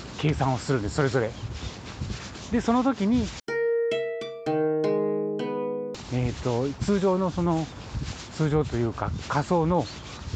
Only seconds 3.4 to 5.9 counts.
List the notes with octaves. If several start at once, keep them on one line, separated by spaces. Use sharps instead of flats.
A#4
E5
D6
D#3
G#3
B3